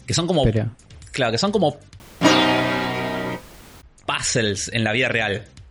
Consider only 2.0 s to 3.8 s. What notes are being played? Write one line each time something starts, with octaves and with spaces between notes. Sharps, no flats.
F#2 B2 D#4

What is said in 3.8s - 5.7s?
puzzles en la vida real,